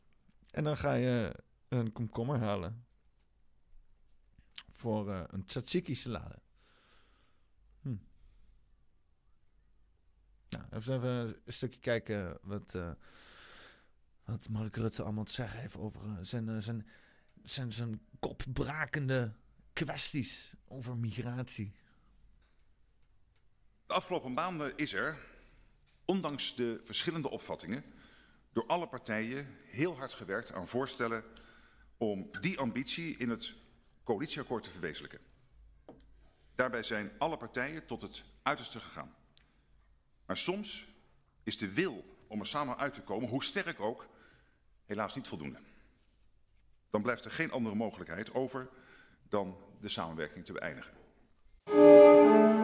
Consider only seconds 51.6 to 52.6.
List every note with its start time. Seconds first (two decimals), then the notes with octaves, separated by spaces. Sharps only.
51.71 D4 G#4
52.28 A3